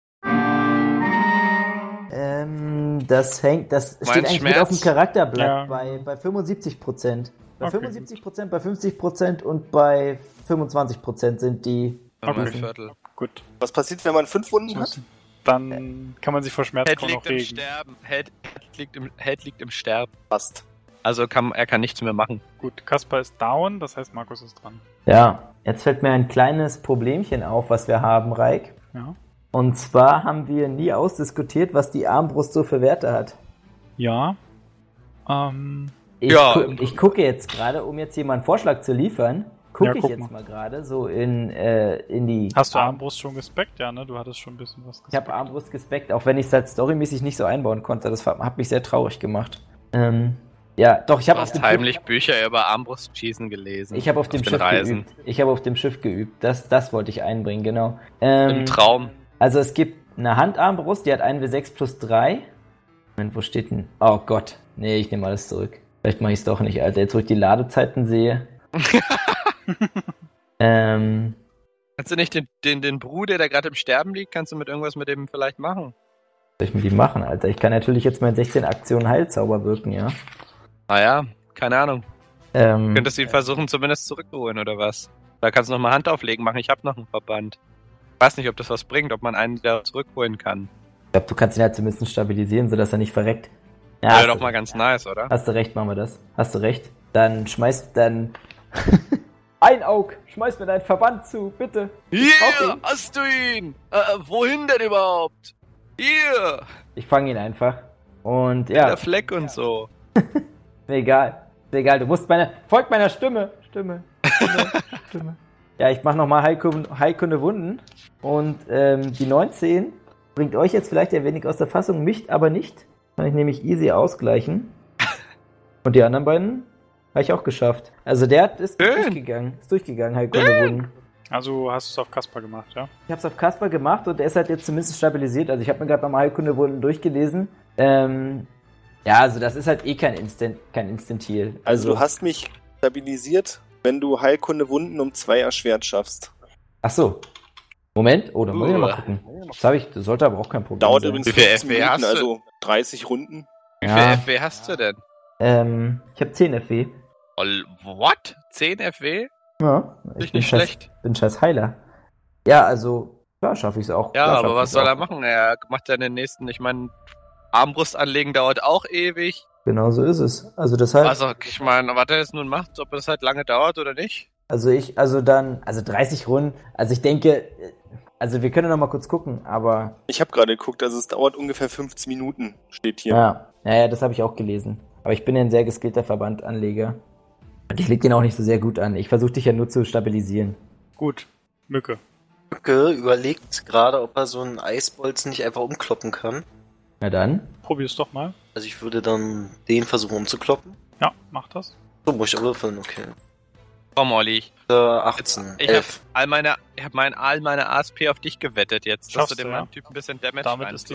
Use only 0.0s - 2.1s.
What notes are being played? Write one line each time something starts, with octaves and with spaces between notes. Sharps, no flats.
A#2 D3 G4
G3 G#3 A#5